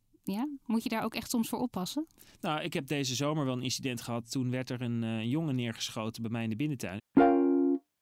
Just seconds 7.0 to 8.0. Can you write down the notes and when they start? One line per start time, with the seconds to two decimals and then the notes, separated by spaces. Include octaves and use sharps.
7.17 C#4 F4 A#4 F5 G5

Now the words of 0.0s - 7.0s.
Ja? Moet je daar ook echt soms voor oppassen? Nou, ik heb deze zomer wel een incident gehad. Toen werd er een eh, jongen neergeschoten bij mij in de binnentuin.